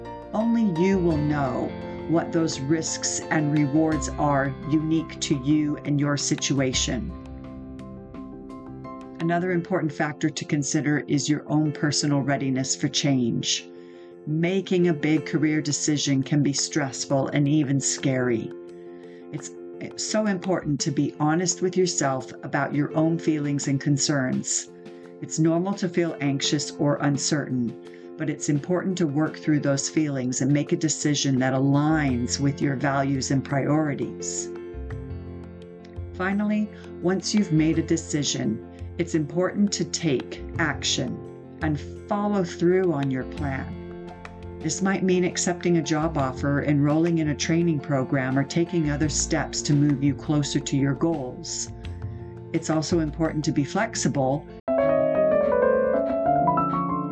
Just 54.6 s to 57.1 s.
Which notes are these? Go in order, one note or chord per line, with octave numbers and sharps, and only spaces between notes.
C4 E5
C#5
D#3
D#5
D#3
G3 D#5
A3 D5
C#5
A3 B4
A3 C5
C#5
A3
D5
C#4 E5
C#4 E5
D3 F5
F5
F3
B5
C#4 E6
F3 C#6
D3 C6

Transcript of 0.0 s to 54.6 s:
Only you will know what those risks and rewards are unique to you and your situation. Another important factor to consider is your own personal readiness for change. Making a big career decision can be stressful and even scary. It's so important to be honest with yourself about your own feelings and concerns. It's normal to feel anxious or uncertain, but it's important to work through those feelings and make a decision that aligns with your values and priorities. Finally, once you've made a decision, it's important to take action and follow through on your plan. This might mean accepting a job offer, enrolling in a training program, or taking other steps to move you closer to your goals. It's also important to be flexible